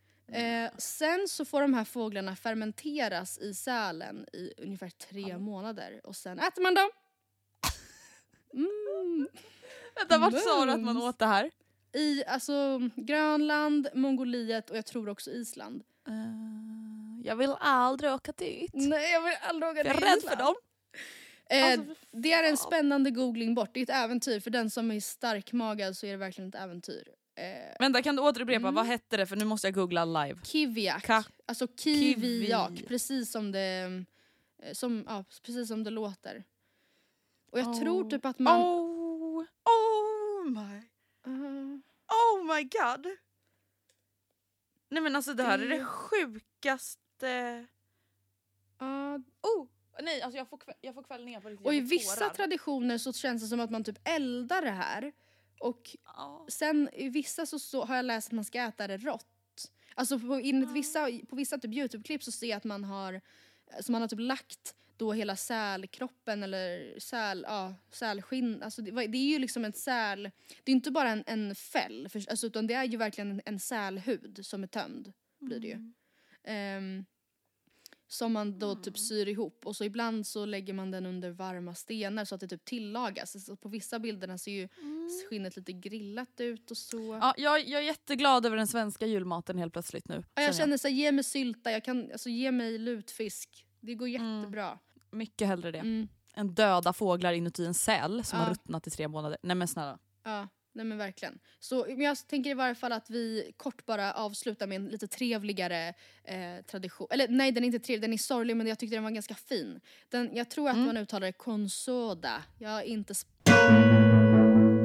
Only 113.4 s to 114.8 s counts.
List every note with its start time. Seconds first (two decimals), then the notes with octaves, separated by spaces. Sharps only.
113.46 A#3 B4 C#5
113.68 A2
113.90 A2
114.11 A2
114.32 A2
114.54 A2